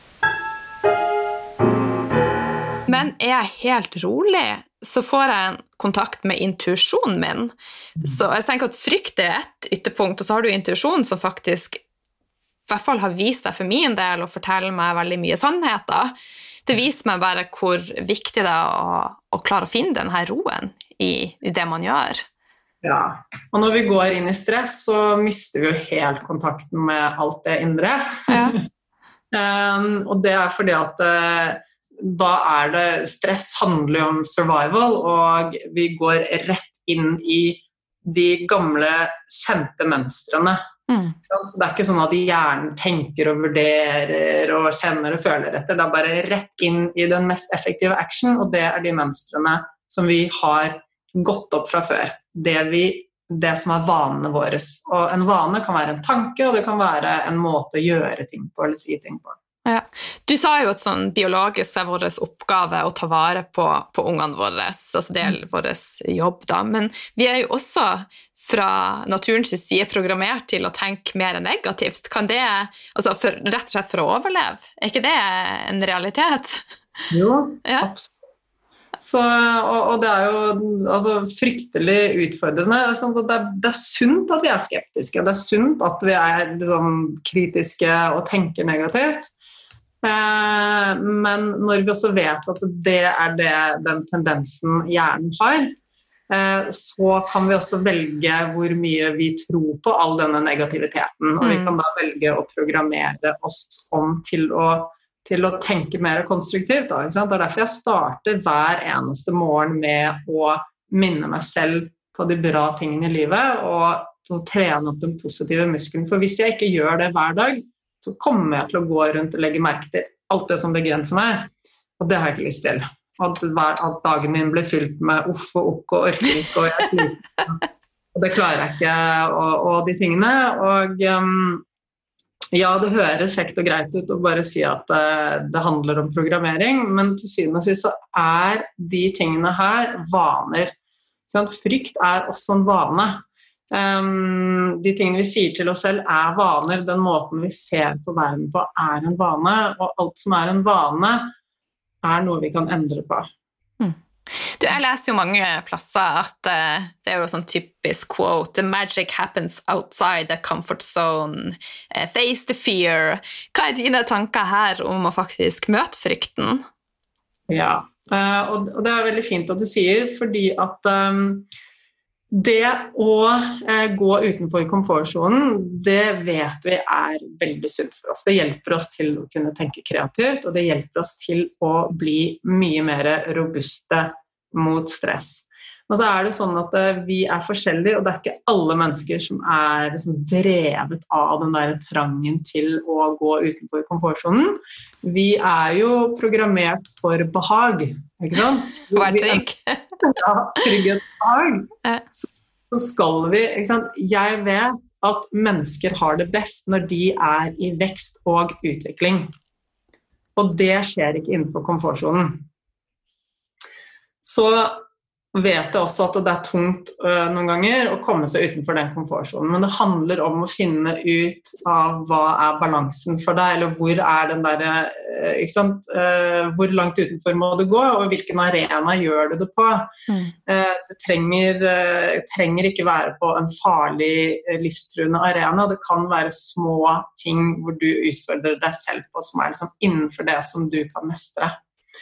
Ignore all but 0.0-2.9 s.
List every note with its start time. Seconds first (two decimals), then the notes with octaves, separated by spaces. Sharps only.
0.23 A5 E6 G#6
0.84 G#4 D#5 F5
1.59 F2 A#2 F#3 G#3
2.10 A#1 D#2 B4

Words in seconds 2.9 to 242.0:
Men er jeg helt rolig, så får jeg en kontakt med intuisjonen min. Mm. Så jeg tenker at frykt er ett ytterpunkt, og så har du intuisjonen som faktisk i hvert fall har vist seg for min del å fortelle meg veldig mye sannheter det viser meg bare hvor viktig det er å, å klare å finne denne roen i, i, det man gjør. Ja, og når vi går inn i stress, så mister vi jo helt kontakten med alt det indre. Ja. um, og det er fordi at uh, da er det Stress handler jo om survival, og vi går rett inn i de gamle, kjente mønstrene Mm. Så det er ikke sånn at hjernen tenker og vurderer og kjenner og føler etter. Det er bare rett inn i den mest effektive action, og det er de mønstrene som vi har gått opp fra før. Det, vi, det som er vanene våre. Og en vane kan være en tanke, og det kan være en måte å gjøre ting på eller si ting på. Ja. Du sa jo at sånn biologisk er vår oppgave å ta vare på, på ungene våre. altså Det er vår jobb, da. Men vi er jo også fra naturens side programmert til å tenke mer negativt? Kan det, altså for, Rett og slett for å overleve? Er ikke det en realitet? Jo, ja. absolutt. Så, og, og, det er jo altså, fryktelig utfordrende. Det, er, det, er, sunt at vi er skeptiske, det er sunt at vi er liksom, kritiske og tenker negativt. Eh, men når vi også vet at det er det, den tendensen hjernen har, så kan vi også velge hvor mye vi tror på all denne negativiteten. Og vi mm. kan da velge å programmere oss om til å til å tenke mer konstruktivt. Da, det er derfor jeg starter hver eneste morgen med å minne meg selv på de bra tingene i livet og trene opp den positive muskelen. For hvis jeg ikke gjør det hver dag, så kommer jeg til å gå rundt og legge merke til alt det som begrenser meg, og det har jeg ikke lyst til. At, at dagen min ble fylt med uff og okk og orker ikke og. Og det klarer jeg ikke, og, og de tingene. Og um, ja, det høres kjekt og greit ut å bare si at det, det handler om programmering, men til syvende og sist så er de tingene her vaner. Sånn, frykt er også en vane. Um, de tingene vi sier til oss selv, er vaner. Den måten vi ser på verden på, er en vane. Og alt som er en vane, er noe vi kan endre på. Mm. Du, jeg leser jo mange plasser at uh, det er jo sånn typisk quote The magic happens outside the comfort zone. Uh, face the fear. Hva er dine tanker her om å faktisk møte frykten? Ja, uh, og, det er veldig fint at du sier, fordi at um, det å eh, gå utenfor komfortsonen, det vet vi er veldig sunt for oss. Det hjelper oss til å kunne tenke kreativt, og det hjelper oss til å bli mye mer robuste mot stress. Men så er det sånn at eh, vi er forskjellige, og det er ikke alle mennesker som er liksom drevet av den der trangen til å gå utenfor komfortsonen. Vi er jo programmert for behag, ikke sant? Vær trygg ja, trygghet så, så skal vi Jeg vet at mennesker har det best når de er i vekst og utvikling. Og det skjer ikke innenfor komfortsonen. Så vet jeg også at det er tungt uh, noen ganger å komme seg utenfor den komfortsonen. Men det handler om å finne ut av hva er balansen for deg, eller hvor er den derre uh, uh, Hvor langt utenfor må du gå, og hvilken arena gjør du det på? Mm. det trenger, trenger, ikke være på en farlig, livstruende arena. Det kan være små ting hvor du utfordrer deg selv på, som er liksom innenfor det som du kan mestre.